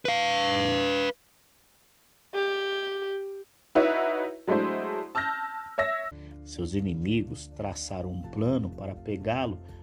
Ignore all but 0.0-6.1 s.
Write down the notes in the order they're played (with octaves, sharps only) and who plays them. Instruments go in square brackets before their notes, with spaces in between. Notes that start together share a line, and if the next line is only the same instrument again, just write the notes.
[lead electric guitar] B4 F5
[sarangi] G4
[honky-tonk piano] D#4 E4 F#4 B4 C#5 E5
F#3 G#3 A3 D4 E4 C5
A5 E6 F6 G6 A#6
C#5 E5 E6 A#6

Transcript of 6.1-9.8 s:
Seus inimigos traçaram um plano para pegá-lo